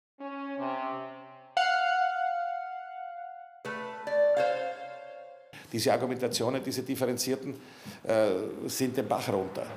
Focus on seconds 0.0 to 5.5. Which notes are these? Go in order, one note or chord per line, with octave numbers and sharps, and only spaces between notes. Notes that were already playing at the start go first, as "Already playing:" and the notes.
C#4
C3
F5 F#5
A3 B4
D5
C5 C#5 F5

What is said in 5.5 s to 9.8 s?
Diese Argumentationen, diese differenzierten, äh, sind den Bach runter.